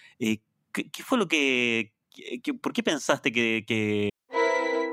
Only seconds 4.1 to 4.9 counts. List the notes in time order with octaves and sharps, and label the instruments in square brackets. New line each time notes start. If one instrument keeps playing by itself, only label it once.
[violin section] C4 E4 A#4 B4 B6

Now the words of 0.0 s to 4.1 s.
eh, ¿qué, fue lo que, ¿Por qué pensaste que,